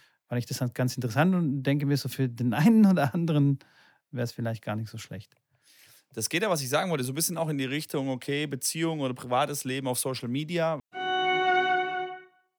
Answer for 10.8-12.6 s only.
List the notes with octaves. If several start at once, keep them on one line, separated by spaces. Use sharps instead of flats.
F#4 F#5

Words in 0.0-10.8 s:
fand ich das ganz interessant und denke mir so, für den einen oder anderen wäre es vielleicht gar nicht so schlecht. Das geht ja, was ich sagen wollte, so ein bisschen auch in die Richtung, okay, Beziehung oder privates Leben auf Social Media.